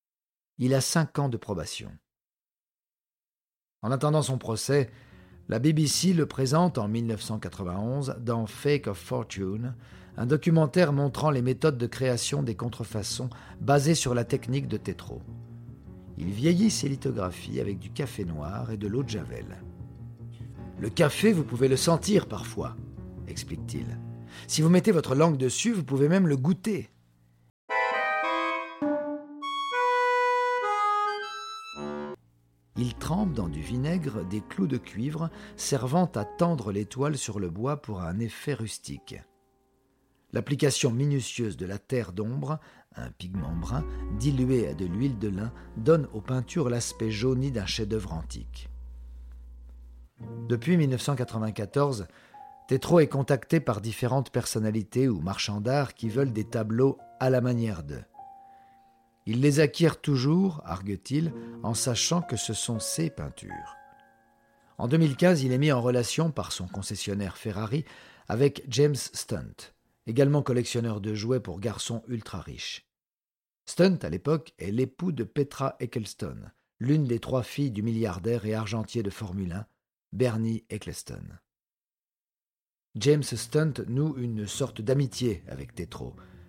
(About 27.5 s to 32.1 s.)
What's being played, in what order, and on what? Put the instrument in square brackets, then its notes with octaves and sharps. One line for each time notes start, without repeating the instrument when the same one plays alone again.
[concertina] A4 B4 C5 E5 G5 B5
D#5 G5
E4 C5 C#6 D#6
[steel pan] D4
[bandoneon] C#6
B4
G#4
G6
E6
D2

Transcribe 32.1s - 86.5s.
Il trempe dans du vinaigre des clous de cuivre servant à tendre l'étoile sur le bois pour un effet rustique. L'application minutieuse de la terre d'ombre, un pigment brun, dilué à de l'huile de lin, donne aux peintures l'aspect jauni d'un chef-d'œuvre antique. Depuis 1994, Tétro est contacté par différentes personnalités ou marchands d'art qui veulent des tableaux à la manière d'eux. Il les acquiert toujours, argue-t-il, en sachant que ce sont ses peintures. En 2015, il est mis en relation par son concessionnaire Ferrari avec James Stunt, également collectionneur de jouets pour garçons ultra riches. Stunt, à l'époque, est l'époux de Petra Eccleston, l'une des trois filles du milliardaire et argentier de Formule 1, Bernie Eccleston. James Stunt noue une sorte d'amitié avec Tétro